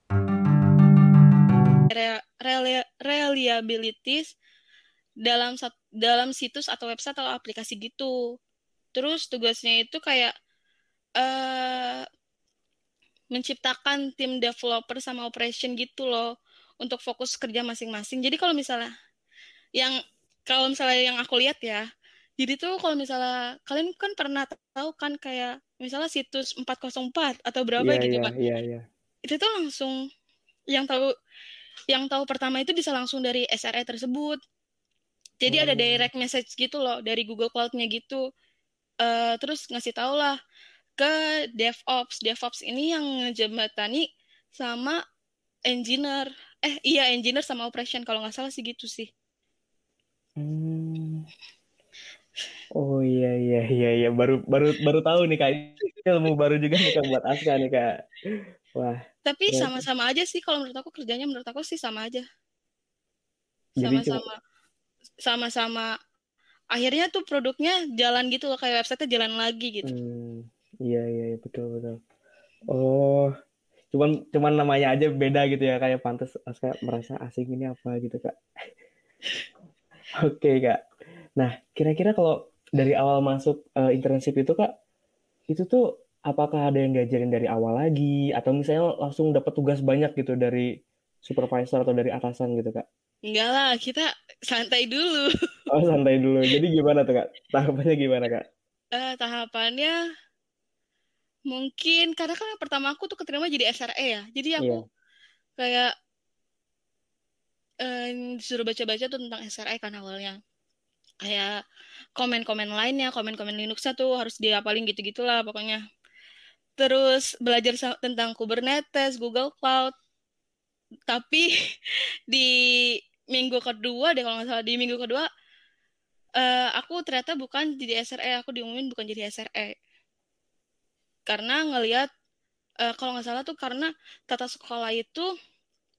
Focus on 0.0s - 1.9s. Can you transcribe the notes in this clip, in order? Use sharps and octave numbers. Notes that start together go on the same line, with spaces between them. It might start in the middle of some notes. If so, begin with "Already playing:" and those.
G2
G3
D3
G2
G3
G3
D3
D3
B2
B2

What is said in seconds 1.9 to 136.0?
re- reliabilities dalam sat- dalam situs atau website atau aplikasi gitu. Terus tugasnya itu kayak eh menciptakan tim developer sama operation gitu loh untuk fokus kerja masing-masing. Jadi kalau misalnya yang kalau misalnya yang aku lihat ya, jadi tuh kalau misalnya kalian kan pernah tahu kan kayak misalnya situs 404 atau berapa Iya gitu iya kan. iya iya. Itu tuh langsung yang tahu yang tahu pertama itu bisa langsung dari SRE tersebut. Jadi ada Oh. direct message gitu loh dari Google Cloud-nya gitu. Eh terus ngasih tau lah ke DevOps. DevOps ini yang ngejembatani sama engineer. Eh iya engineer sama operation kalau nggak salah sih gitu sih. Hmm. Oh iya iya iya iya baru baru baru tahu nih kak ilmu baru juga nih kak buat Aska nih kak. Wah Tapi Berarti- sama-sama aja sih kalau menurut aku kerjanya menurut aku sih sama aja. Sama-sama sama-sama akhirnya tuh produknya jalan gitu loh kayak website jalan lagi gitu. hmm, iya iya iya, betul betul. Oh cuman cuman namanya aja beda gitu ya kayak pantas Aska merasa asing ini apa gitu kak. Oke kak. Nah kira-kira kalau dari awal masuk eh, internship itu kak itu tuh apakah ada yang diajarin dari awal lagi atau misalnya langsung dapat tugas banyak gitu dari supervisor atau dari atasan gitu kak? Enggak lah, kita santai dulu. Oh santai dulu. Jadi gimana tuh kak? Tahapannya gimana kak? Eh, tahapannya mungkin karena kan pertama aku tuh keterima jadi SRE ya. Jadi aku Iya. kayak eh, disuruh baca-baca tuh tentang SRE kan awalnya. Kayak komen-komen lainnya, komen-komen Linuxnya tuh harus diapalin gitu-gitulah pokoknya. Terus belajar tentang Kubernetes, Google Cloud. Tapi di minggu kedua deh kalau nggak salah di minggu kedua eh, aku ternyata bukan jadi SRE, aku diumumin bukan jadi SRE. Karena ngelihat eh, kalau nggak salah tuh karena tata sekolah itu